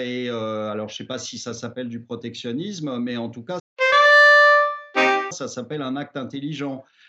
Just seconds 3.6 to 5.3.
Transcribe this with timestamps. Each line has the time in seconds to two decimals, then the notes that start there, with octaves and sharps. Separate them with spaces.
3.81 C5
3.92 D5
4.97 C4 D#4 G4